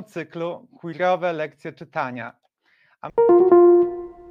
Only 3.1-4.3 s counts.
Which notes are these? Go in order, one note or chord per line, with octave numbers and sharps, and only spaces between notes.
A#4
F4
F#4
F4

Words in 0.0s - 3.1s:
cyklu Queerowe lekcje czytania, a